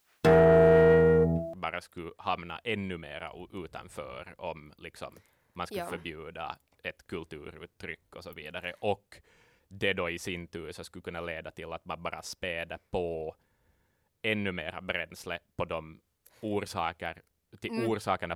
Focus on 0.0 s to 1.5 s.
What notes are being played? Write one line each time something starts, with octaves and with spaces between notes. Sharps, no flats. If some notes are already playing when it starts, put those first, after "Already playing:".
E2 A#4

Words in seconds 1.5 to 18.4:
bara skulle hamna ännu mera utanför om liksom, man skulle Ja. förbjuda ett kulturuttryck och så vidare. Och det då i sin tur så skulle kunna leda till att man bara späder på ännu mera bränsle på de orsaker, till Mm. orsakerna